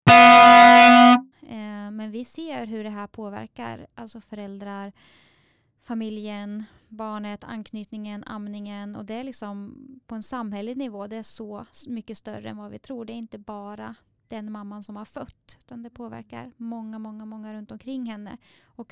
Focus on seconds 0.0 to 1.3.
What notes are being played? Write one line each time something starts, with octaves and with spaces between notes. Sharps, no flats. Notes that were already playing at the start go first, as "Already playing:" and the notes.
B3 F5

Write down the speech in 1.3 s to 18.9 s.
Eh, men vi ser hur det här påverkar alltså föräldrar, familjen, barnet, anknytningen, amningen och det är liksom på en samhällelig nivå, det är så mycket större än vad vi tror. Det är inte bara den mamman som har fött utan det påverkar många, många, många runt omkring henne och